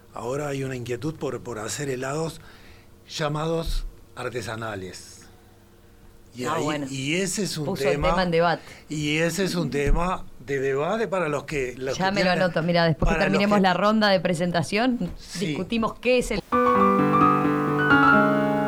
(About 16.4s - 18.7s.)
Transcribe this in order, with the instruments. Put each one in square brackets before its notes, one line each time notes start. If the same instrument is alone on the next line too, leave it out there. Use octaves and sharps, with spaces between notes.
[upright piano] B3 D6
C#6
G3
D6
D3
D6
D3 D#6
D3
D3
F#6
C#4 F6
E6
F6
G#3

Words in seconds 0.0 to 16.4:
ahora hay una inquietud por, por hacer helados llamados artesanales. Y, Ah, ahí- bueno. y ese es un Puso tema, tema en debate. y ese es un tema de debate para los que los Ya que me lo anoto, mira, después que terminemos que- la ronda de presentación, Sí, discutimos qué es el